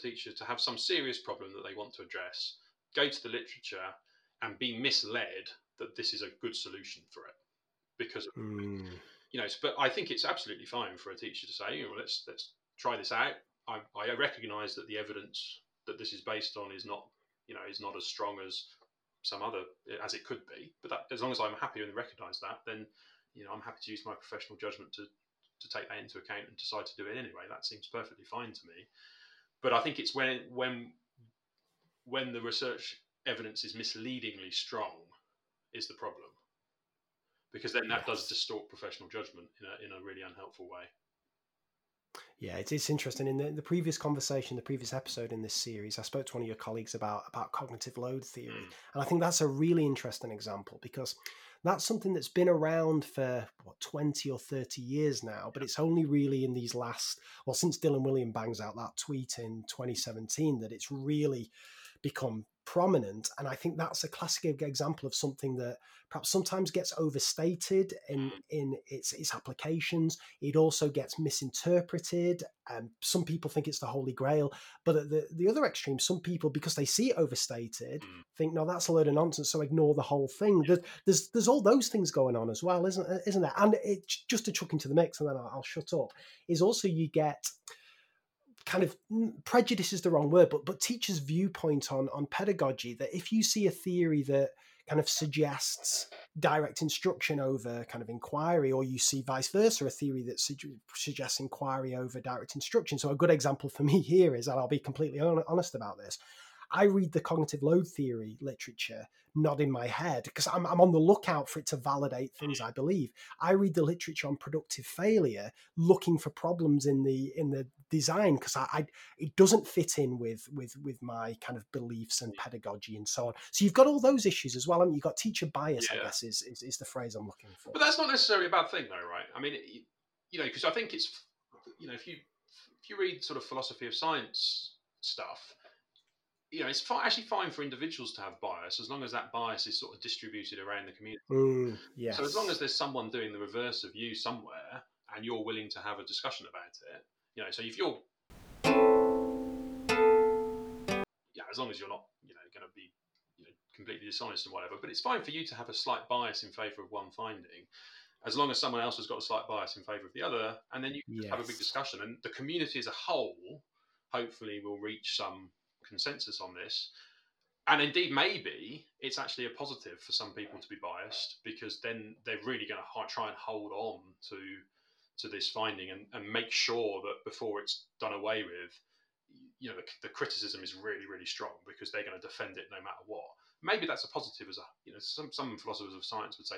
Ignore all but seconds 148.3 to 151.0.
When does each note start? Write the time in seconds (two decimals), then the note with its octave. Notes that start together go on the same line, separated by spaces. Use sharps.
148.64 C4 C#4 E4 A4 B4
149.89 B3 A4 B4 F5 A5
150.88 G3 B3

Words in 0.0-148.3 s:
teacher to have some serious problem that they want to address, go to the literature, and be misled that this is a good solution for it because of mm you know, but I think it's absolutely fine for a teacher to say, you know, let's let's try this out. I, I recognise that the evidence that this is based on is not, you know, is not as strong as some other as it could be. But that, as long as I'm happy and recognise that, then you know, I'm happy to use my professional judgment to to take that into account and decide to do it anyway. That seems perfectly fine to me. But I think it's when when when the research evidence is misleadingly strong is the problem because then that yes. does distort professional judgment in a, in a really unhelpful way. Yeah, it's, it's interesting. In the, the previous conversation, the previous episode in this series, I spoke to one of your colleagues about about cognitive load theory, mm. and I think that's a really interesting example because that's something that's been around for what 20 or 30 years now but it's only really in these last well since dylan wiliam bangs out that tweet in 2017 that it's really become prominent. And I think that's a classic example of something that perhaps sometimes gets overstated in, mm. in its, its applications. It also gets misinterpreted. And some people think it's the Holy Grail. But at the, the other extreme, some people, because they see it overstated, mm. think, no, that's a load of nonsense. So ignore the whole thing. There's, there's, there's all those things going on as well, isn't, isn't there? And it, just to chuck into the mix, and then I'll, I'll shut up, is also you get kind of mm, prejudice is the wrong word, but but teachers' viewpoint on on pedagogy that if you see a theory that kind of suggests direct instruction over kind of inquiry, or you see vice versa, a theory that su- suggests inquiry over direct instruction. So a good example for me here is, and I'll be completely honest about this. I read the cognitive load theory literature not in my head because I'm, I'm on the lookout for it to validate things mm. I believe. I read the literature on productive failure looking for problems in the in the design because I, I, it doesn't fit in with with with my kind of beliefs and mm. pedagogy and so on. So you've got all those issues as well. I mean, you've got teacher bias. Yeah. I guess is, is, is the phrase I'm looking for. But that's not necessarily a bad thing, though, right? I mean, it, you know, because I think it's you know if you if you read sort of philosophy of science stuff you know, it's actually fine for individuals to have bias as long as that bias is sort of distributed around the community. Mm, yes. So as long as there's someone doing the reverse of you somewhere, and you're willing to have a discussion about it, you know, so if you're,